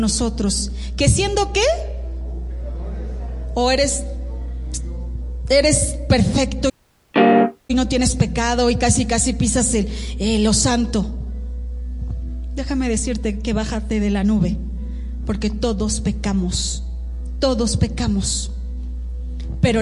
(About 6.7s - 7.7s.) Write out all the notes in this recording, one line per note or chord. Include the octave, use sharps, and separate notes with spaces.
D3 G3 A#3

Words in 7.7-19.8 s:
y no tienes pecado y casi casi pisas el, eh, lo santo. Déjame decirte que bájate de la nube, porque todos pecamos, todos pecamos. Pero